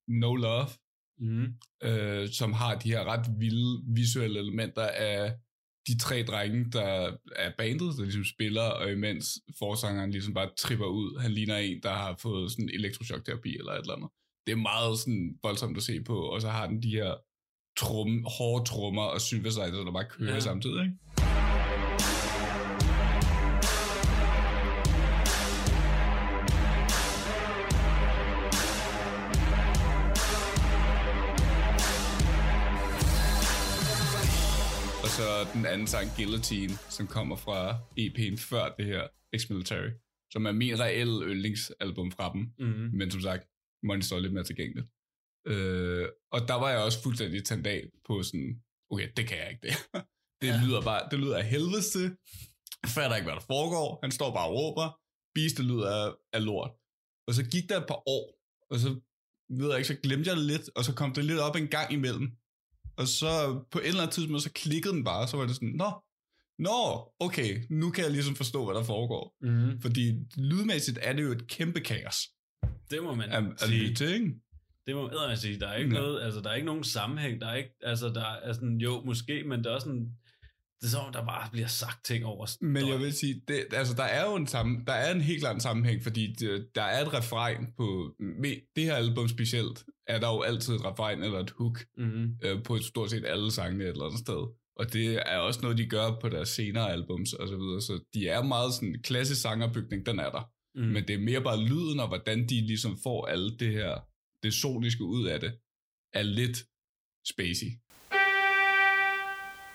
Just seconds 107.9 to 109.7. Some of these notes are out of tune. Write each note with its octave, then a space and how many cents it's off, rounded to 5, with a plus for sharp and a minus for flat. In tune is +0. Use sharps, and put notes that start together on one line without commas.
G4 -10 G5 +0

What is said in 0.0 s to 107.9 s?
No Love, Mm. øh, som har de her ret vilde visuelle elementer af de tre drenge, der er bandet, der ligesom spiller, og imens forsangeren ligesom bare tripper ud. Han ligner en, der har fået sådan elektrochok-terapi eller et eller andet. det er meget sådan voldsomt at se på, og så har den de her trum, hårde trummer og synthesizer, der bare kører ja. samtidig, ikke? Og så den anden sang, Guillotine, som kommer fra EP'en før det her, Ex-Military, som er min reelle yndlingsalbum fra dem. Mm. Men som sagt, Money står lidt mere tilgængeligt. Øh, og der var jeg også fuldstændig tændt af på sådan, okay, det kan jeg ikke det. det Ja. lyder bare, det lyder af helvede til. Jeg fatter ikke, hvad der foregår. Han står bare og råber. Beast, det lyder af, af lort. Og så gik der et par år, og så ved jeg ikke, så glemte jeg det lidt, og så kom det lidt op en gang imellem. Og så på et eller andet tidspunkt, så klikkede den bare, og så var det sådan, nå, nå, okay, nu kan jeg ligesom forstå, hvad der foregår. Mm. Fordi lydmæssigt er det jo et kæmpe kaos Det må man at sige. til, ikke? Det må man sige. Der er ikke Ja. noget, altså der er ikke nogen sammenhæng. Der er ikke, altså der er sådan, jo, måske, men der er sådan, det er som om, der bare bliver sagt ting over. Men jeg vil sige, det, altså, der er jo en, sammen, der er en helt klar en sammenhæng, fordi det, der er et refrain på, det her album specielt, er der jo altid et refrain eller et hook Mm. øh, på stort set alle sangene et eller andet sted. Og det er også noget, de gør på deres senere albums og så videre, så de er meget sådan, klassisk sangerbygning, den er der. Mm. Men det er mere bare lyden og hvordan de ligesom får alt det her, det soniske ud af det, er lidt spacey.